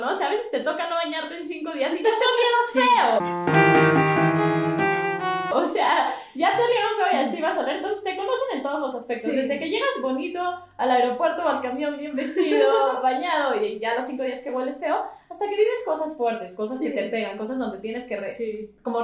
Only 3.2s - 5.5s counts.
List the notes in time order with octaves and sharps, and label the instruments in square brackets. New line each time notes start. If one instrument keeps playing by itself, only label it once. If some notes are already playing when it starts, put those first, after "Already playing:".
Already playing: [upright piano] F3
D#3
[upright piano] E3 [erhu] G4
[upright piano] D#3
[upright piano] D#3 [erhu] G4
[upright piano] E3
[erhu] G#4
[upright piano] F3 [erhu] G4
[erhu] F#4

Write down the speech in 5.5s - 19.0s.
feo, o sea, ya te olieron feo y así vas a ver, entonces te conocen en todos los aspectos, desde que llegas bonito al aeropuerto o al camión bien vestido, bañado y ya los cinco días que hueles feo, hasta que vives cosas fuertes, cosas que te pegan, cosas donde tienes que como